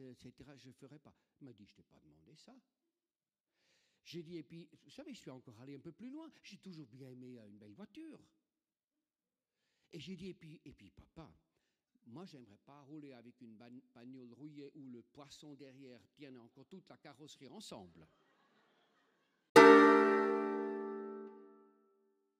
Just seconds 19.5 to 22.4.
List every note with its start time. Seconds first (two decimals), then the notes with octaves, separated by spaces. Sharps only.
19.56 A3 D4 G4 A#4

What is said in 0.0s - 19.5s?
etc. Je ne ferai pas. Il m'a dit, je ne t'ai pas demandé ça. J'ai dit, et puis, vous savez, je suis encore allé un peu plus loin. J'ai toujours bien aimé euh, une belle voiture. Et j'ai dit, et puis, et puis, papa, moi, j'aimerais pas rouler avec une bagnole rouillée où le poisson derrière tienne encore toute la carrosserie ensemble.